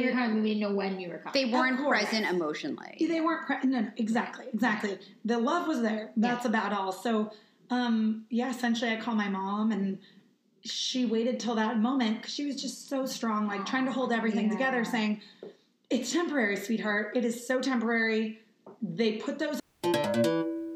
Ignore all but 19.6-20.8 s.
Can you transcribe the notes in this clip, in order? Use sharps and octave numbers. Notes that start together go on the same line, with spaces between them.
F3
D3
G#2
A#2
E3